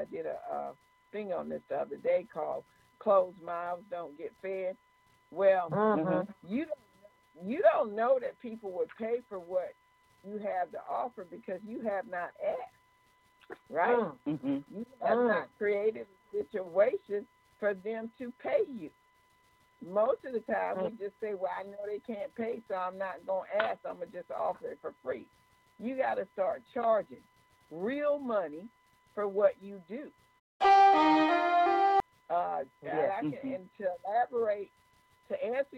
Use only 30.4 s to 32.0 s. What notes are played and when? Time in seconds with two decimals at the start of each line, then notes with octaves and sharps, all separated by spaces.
30.62 G4
30.96 D#4
31.32 F4
31.66 G4